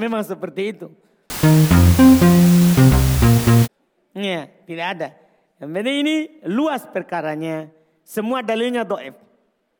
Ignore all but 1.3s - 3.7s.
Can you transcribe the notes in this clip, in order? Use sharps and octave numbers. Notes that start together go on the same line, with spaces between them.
D#3
F2
C4
F3
C3
C2
A#2
A#2